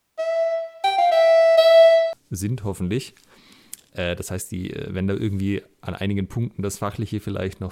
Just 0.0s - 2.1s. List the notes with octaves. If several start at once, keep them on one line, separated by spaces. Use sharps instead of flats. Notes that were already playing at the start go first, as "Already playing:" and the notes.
E5
G5
F5
E5
E5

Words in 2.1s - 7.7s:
sind, hoffentlich. Äh, das heißt, die, äh, wenn da irgendwie an einigen Punkten das Fachliche vielleicht noch